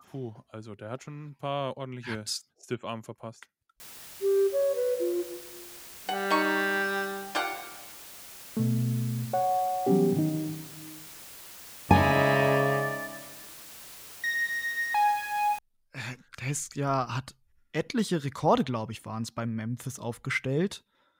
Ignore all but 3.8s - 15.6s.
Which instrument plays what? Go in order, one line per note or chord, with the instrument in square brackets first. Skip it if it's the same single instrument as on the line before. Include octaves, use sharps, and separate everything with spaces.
[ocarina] G4
C#5
B4
F4
[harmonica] G3 [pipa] F#5
[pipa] D#4 C#6
F4 G4 F#5
[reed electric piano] B2 A3
C#5 F#5
E3 F#3 G3 B3 C#4 G4
D#3 D#4
[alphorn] C#3 [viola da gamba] G#3 D#4 E4 [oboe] D5 [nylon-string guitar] G#5
[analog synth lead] A#6
G#5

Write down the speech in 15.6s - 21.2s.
Äh, Der ist ja, hat etliche Rekorde, glaube ich, waren es beim Memphis aufgestellt.